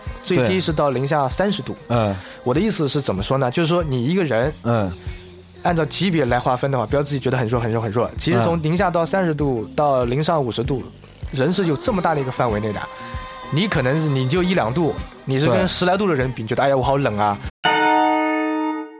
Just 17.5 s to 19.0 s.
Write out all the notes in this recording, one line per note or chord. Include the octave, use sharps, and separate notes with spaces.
D#4 A4 F#5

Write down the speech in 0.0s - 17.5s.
最低是到零下三十度。嗯我的意思是怎么说呢？就是说你一个人嗯，按照级别来划分的话，不要自己觉得很弱很弱很弱。其实从嗯零下到三十度到零上五十度，人是有这么大的一个范围内的。你可能是你就一两度，你是跟十来度的人比，你觉得哎呀我好冷啊。